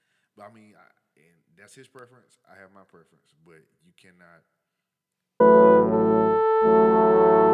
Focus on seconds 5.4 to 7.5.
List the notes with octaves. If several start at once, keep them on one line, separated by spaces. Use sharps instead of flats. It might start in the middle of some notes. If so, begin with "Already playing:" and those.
Already playing: A1 A2 F#3 A3 B4
A4
A1 A2 F#3 A3